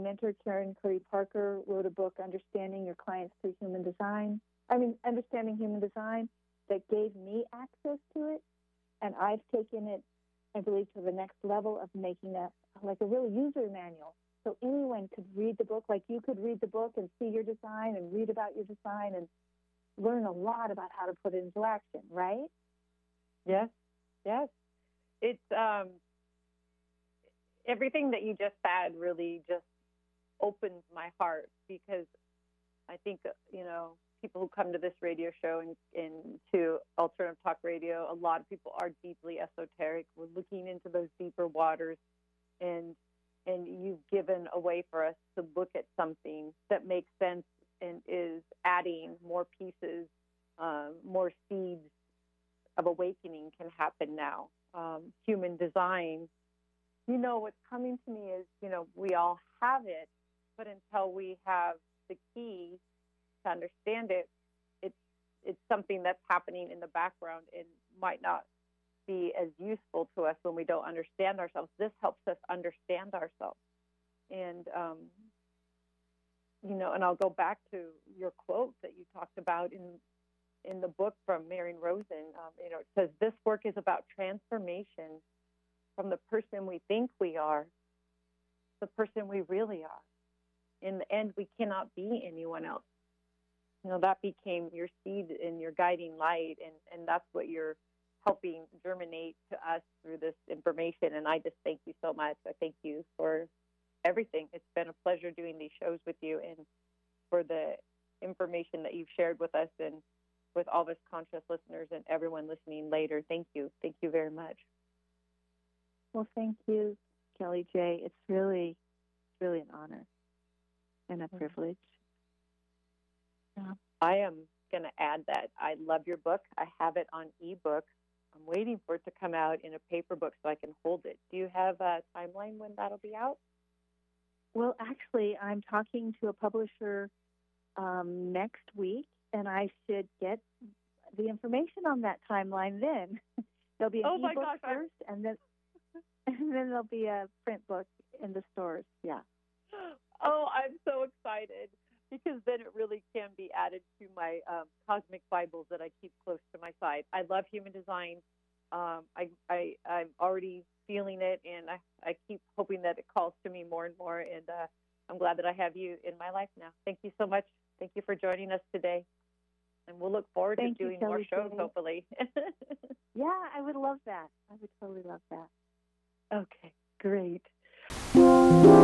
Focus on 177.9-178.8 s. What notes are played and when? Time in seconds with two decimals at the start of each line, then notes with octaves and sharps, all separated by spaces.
178.15 C4 F4
178.50 E3
178.63 C4 D4 E4 F4 G4 G#4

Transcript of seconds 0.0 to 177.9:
mentor, Karen Curry Parker, wrote a book, Understanding Your Clients Through Human Design. I mean, Understanding Human Design, that gave me access to it. And I've taken it, I believe, to the next level of making that like a real user manual. So anyone could read the book, like you could read the book and see your design and read about your design and learn a lot about how to put it into action, right? Yes, yes. It's um, everything that you just said really just opened my heart because I think you know people who come to this radio show and, and to alternative talk radio, a lot of people are deeply esoteric. We're looking into those deeper waters, and and you've given a way for us to look at something that makes sense and is adding more pieces, um, more seeds of awakening can happen now. Um, human design, you know, what's coming to me is, you know, we all have it, but until we have the key to understand it, it's it's something that's happening in the background and might not be as useful to us when we don't understand ourselves. This helps us understand ourselves, and um, you know, and I'll go back to your quote that you talked about in in the book from Marion Rosen. Um, you know, it says this work is about transformation from the person we think we are, the person we really are. In the end, we cannot be anyone else. You know, that became your seed and your guiding light, and and that's what you're helping germinate to us through this information. And I just thank you so much. I thank you for everything. It's been a pleasure doing these shows with you and for the information that you've shared with us and with all of us conscious listeners and everyone listening later. Thank you. Thank you very much. Well, thank you, Kellie J. It's really, really an honor and a mm-hmm. privilege. Yeah. I am going to add that I love your book. I have it on ebook. I'm waiting for it to come out in a paper book so I can hold it. Do you have a timeline when that'll be out? Well, actually, I'm talking to a publisher um, next week, and I should get the information on that timeline then. There'll be an oh ebook gosh, first, and then and then there'll be a print book in the stores. Yeah. Oh, I'm so excited because then it really can be added to my um, cosmic Bibles that I keep close to my side. I love human design. Um, I, I I'm already feeling it, and I, I keep hoping that it calls to me more and more. And uh, I'm glad that I have you in my life now. Thank you so much. Thank you for joining us today. And we'll look forward Thank to doing more shows, hopefully. yeah, I would love that. I would totally love that. Okay, great.